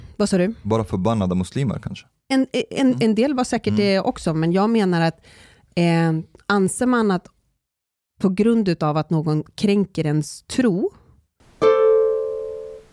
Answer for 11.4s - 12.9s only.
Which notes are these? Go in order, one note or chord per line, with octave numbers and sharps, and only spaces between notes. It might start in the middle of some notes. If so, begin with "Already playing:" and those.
A4 C5 D5